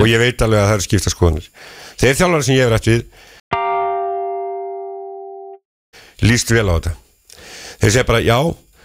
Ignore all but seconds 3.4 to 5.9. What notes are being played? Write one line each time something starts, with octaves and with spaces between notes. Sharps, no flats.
G4 F5 A#5 D6